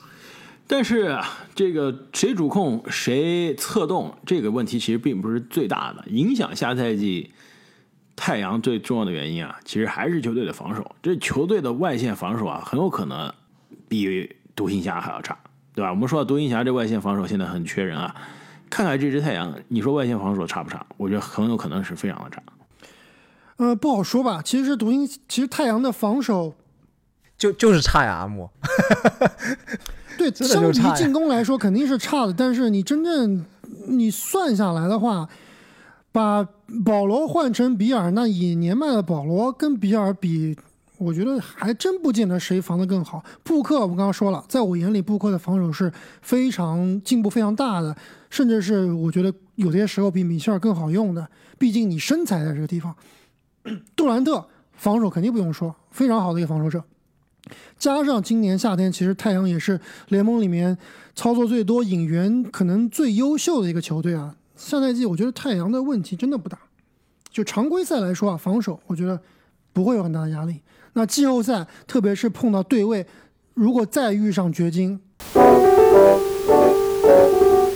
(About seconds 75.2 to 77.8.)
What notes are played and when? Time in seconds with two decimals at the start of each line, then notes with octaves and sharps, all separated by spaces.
75.35 C#2 C#3 E3 B3 G4
75.50 F#4
75.64 G4
75.78 A4
75.91 G2 E3 G3 G4
76.48 E2 B2 A3 D4 F#4 A4
76.62 G4
77.04 A1 G2 F#3 C#4 A4
77.18 G4
77.32 F#4
77.41 G4
77.51 F#4